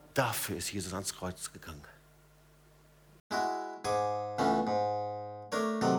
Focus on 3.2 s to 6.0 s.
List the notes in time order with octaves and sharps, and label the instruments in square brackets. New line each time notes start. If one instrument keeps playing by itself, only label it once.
[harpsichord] G#3 E4 F#4
G#2 G#4 G#5 D6
C#2 E3 A3 B3 C#4
G#2
A3 D4 A#4 C#5
C3 D#3 F#3 A4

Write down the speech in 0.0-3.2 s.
dafür ist Jesus ans Kreuz gegangen.